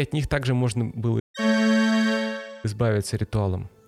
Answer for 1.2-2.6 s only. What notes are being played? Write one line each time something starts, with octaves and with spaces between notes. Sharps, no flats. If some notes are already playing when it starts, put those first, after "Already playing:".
A3 C#5 G6 A#6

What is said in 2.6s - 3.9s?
избавиться ритуалом